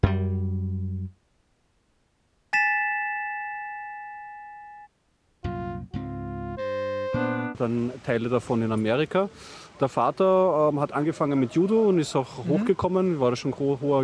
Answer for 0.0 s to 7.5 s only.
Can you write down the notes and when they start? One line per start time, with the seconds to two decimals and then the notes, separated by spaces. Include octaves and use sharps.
0.03 F#2 G3
2.53 G#5 A6 B6 E7
5.44 C2 F#2 A#2 F4
5.94 C#2 G#2 C4 F4
6.58 G2 C5
7.14 A#2 B3 D4